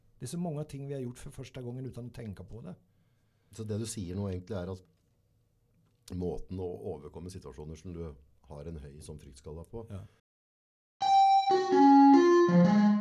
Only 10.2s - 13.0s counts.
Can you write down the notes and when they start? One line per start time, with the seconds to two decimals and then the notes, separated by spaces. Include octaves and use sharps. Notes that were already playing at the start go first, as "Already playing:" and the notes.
11.02 G5
11.51 F#4
11.72 C#4
12.14 F4
12.48 F3
12.65 G#3